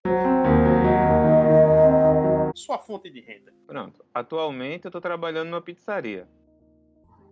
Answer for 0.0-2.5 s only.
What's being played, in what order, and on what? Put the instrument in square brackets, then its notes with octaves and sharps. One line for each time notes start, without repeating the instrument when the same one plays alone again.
[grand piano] F#3 [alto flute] C5
[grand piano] C4
D#2
F#3
[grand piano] F#3 [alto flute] D#5
[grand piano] D#2
D#3
D#3
D#2
C4
D#3
F#3